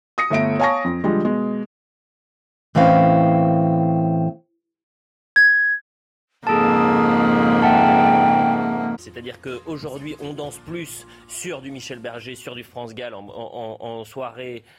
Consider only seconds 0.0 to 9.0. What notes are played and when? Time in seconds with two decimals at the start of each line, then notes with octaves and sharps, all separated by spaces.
0.18 D#6 A#6 C#7
0.30 G1 A3 E5 D7
0.59 C#5 F5 G#5 A5 C#6 A#6
0.84 F2
1.04 D3 F3 G3 G#3
1.25 B2 G#3
2.75 A2 E3 C4 C#4 F5
5.36 G#6
6.47 F2 G#2 C#3 A#3 G#4 A4 A5 D#6
7.62 E5 F#5 G5 A5